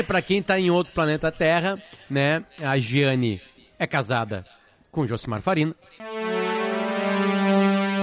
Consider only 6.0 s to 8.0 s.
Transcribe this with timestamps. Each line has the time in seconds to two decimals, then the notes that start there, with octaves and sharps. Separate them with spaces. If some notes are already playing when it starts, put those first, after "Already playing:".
Already playing: A3
6.19 F#3
6.49 G3
6.78 G#3
7.08 G3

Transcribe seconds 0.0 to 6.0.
para quem tá em outro planeta Terra, né? A Giane é casada com Josimar Farina.